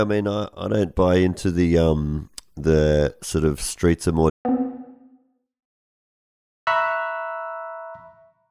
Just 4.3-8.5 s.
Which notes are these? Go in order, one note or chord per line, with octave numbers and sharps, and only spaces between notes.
B3 C4
E5 A#5 B5 C#6 E6 F#6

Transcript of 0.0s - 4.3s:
I mean, I, I don't buy into the um the sort of streets are more